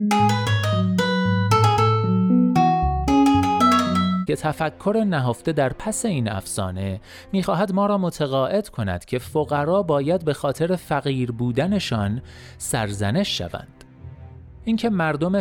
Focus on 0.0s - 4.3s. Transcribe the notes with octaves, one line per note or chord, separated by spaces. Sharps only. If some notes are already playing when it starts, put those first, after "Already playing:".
Already playing: G#3
G#4
A2
B4
G#2 C#5
D#5
F#3
F#3 B4
G#2
A2 A4
G#4
A2 A4
F#3
B3
E3 F#4
C#2
C#4 G#4
G#4
F#2
G#4
B3 E5
C#5
D#5
F#3
E5